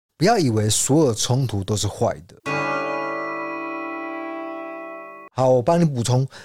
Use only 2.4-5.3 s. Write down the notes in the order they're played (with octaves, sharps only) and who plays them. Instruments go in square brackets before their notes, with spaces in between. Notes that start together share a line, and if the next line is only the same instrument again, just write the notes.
[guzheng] D3 D#4 [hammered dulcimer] G3 C#4 [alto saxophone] E4 [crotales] C#6 B6 D#7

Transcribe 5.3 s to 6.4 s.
好，我帮你补充。